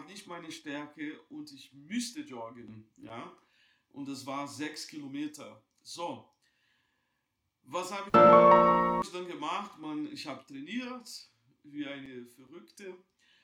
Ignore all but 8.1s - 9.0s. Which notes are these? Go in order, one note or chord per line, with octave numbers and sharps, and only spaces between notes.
F3 A#3 D4 E6
C#6
A#5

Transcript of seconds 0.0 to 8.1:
nicht meine Stärke und ich müsste joggen. Ja? Und es war sechs Kilometer. So, was habe